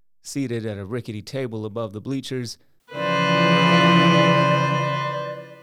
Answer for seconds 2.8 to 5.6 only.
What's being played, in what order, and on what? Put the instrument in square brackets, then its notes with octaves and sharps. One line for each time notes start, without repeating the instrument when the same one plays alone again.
[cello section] C#3 E3 F3 [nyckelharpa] B4 C5 [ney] D5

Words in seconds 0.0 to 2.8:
seated at a rickety table above the bleachers,